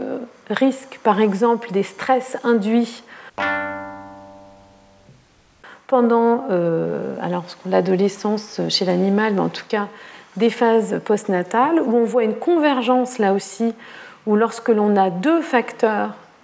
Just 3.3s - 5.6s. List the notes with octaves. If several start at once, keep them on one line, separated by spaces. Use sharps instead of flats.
G2 C#4 D4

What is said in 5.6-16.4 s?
pendant euh, l'adolescence chez l'animal, mais en tout cas des phases postnatales, où on voit une convergence là aussi, où lorsque l'on a deux facteurs,